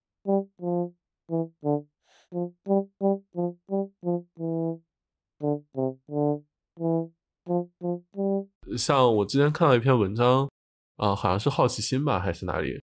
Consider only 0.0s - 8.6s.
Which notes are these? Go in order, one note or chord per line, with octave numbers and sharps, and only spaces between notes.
G3
F3
E3
D3
F3
G3
G3
F3
G3
F3
E3
D3
C3
D3
E3
F3
F3
G3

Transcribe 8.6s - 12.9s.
像我之前看到一篇文章。啊，好像是好奇心吧，还是哪里？